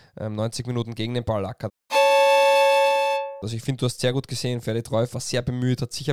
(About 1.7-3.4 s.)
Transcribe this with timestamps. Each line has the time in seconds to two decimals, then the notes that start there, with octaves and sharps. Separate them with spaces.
1.91 C#5 A5